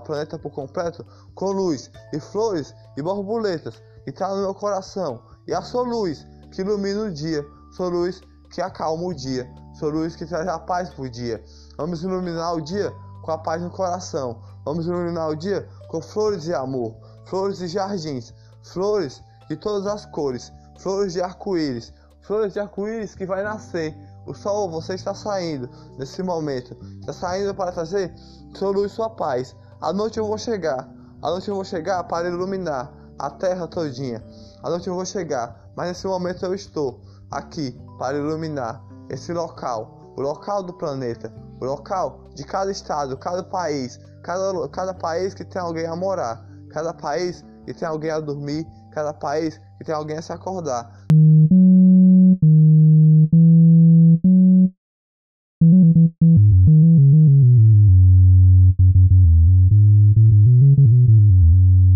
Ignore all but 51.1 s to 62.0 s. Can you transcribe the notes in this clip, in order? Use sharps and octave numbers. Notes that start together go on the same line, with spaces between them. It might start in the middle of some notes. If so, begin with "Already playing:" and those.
Already playing: D#3
F#3
D#3
E3
F#3
E3
F#3
E3
E3
E3
G#2
F#2
D#3
E3
C#3
D#3
C#3
B2
A2
G#2
F#2
F#2
F#2
F#2
E2
F#2
G#2
A2
G#2
B2
C#3
C#3
A2
B2
A2
G#2
F#2
E2
F#2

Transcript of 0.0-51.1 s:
planeta por completo com luz e flores e borboletas. E está no meu coração. E a sua luz que ilumina o dia. Sua luz que acalma o dia. Sua luz que traz a paz o dia. Vamos iluminar o dia com a paz no coração. Vamos iluminar o dia com flores de amor, flores de jardins, flores de todas as cores, flores de arco-íris, flores de arco-íris que vai nascer. O sol, você está saindo nesse momento, está saindo para trazer sua luz, sua paz. À noite eu vou chegar, à noite eu vou chegar para iluminar a terra todinha. À noite eu vou chegar, mas nesse momento eu estou aqui para iluminar esse local, o local do planeta, o local de cada estado, cada país, cada, cada país que tem alguém a morar, cada país que tem alguém a dormir, cada país que tem alguém a se acordar,